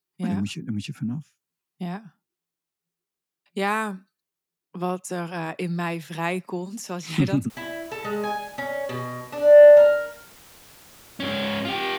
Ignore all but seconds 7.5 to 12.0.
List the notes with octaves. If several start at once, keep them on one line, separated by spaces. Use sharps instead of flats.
E4
A4
G#3
G#5
C#4
B2
D4
A#4
G#2 C#4
F4 G4